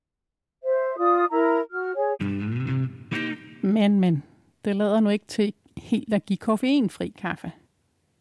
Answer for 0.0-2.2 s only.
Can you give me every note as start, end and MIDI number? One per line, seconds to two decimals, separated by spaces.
0.63 0.94 72
0.63 0.94 76
0.98 1.25 65
0.98 1.25 74
0.98 1.25 87
1.32 1.60 64
1.32 1.60 70
1.32 1.60 82
1.71 1.91 66
1.71 1.91 89
1.95 2.13 68
1.95 2.13 73